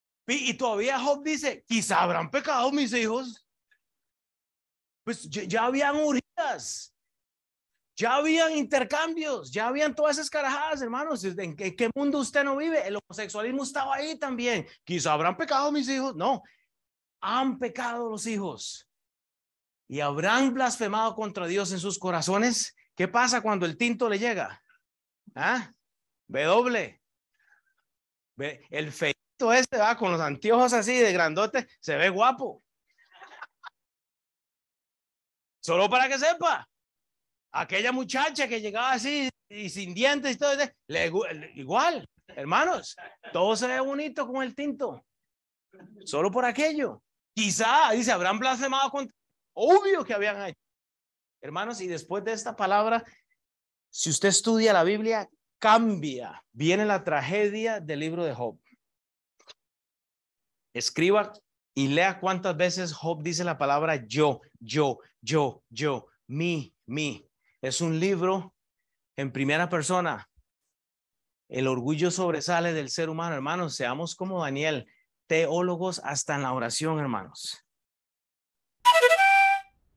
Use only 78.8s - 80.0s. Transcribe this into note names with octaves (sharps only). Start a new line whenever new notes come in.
B5
E5
B4
E5
G5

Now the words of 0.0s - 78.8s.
Y, todavía Job dice, quizá habrán pecado mis hijos. Pues ya, habían huridas, ya habían intercambios, ya habían todas esas carajadas, hermanos. ¿En qué, mundo usted no vive? El homosexualismo estaba ahí también. Quizá habrán pecado mis hijos. No, han pecado los hijos y habrán blasfemado contra Dios en sus corazones. ¿Qué pasa cuando el tinto le llega? ¿Ah? W. El fe este va con los anteojos así de grandote, se ve guapo. Solo para que sepa, aquella muchacha que llegaba así y sin dientes y todo, le, igual, hermanos, todo se ve bonito con el tinto. Solo por aquello. Quizá, dice, habrán blasfemado con Obvio que habían hecho. Hermanos, y después de esta palabra, si usted estudia la Biblia, cambia. Viene la tragedia del libro de Job escriba y lea cuántas veces Job dice la palabra yo, yo, yo, yo, mi, mi. Es un libro en primera persona. El orgullo sobresale del ser humano, hermanos. Seamos como Daniel, teólogos hasta en la oración, hermanos.